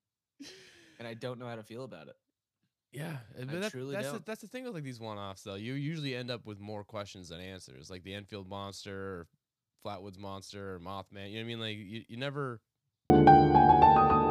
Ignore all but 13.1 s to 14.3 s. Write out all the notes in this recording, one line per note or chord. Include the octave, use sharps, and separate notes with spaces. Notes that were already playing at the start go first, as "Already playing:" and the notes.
Already playing: D#2 D3 F3 G#3 F#5
G5
G#5
G#5
A5
D#6
D#6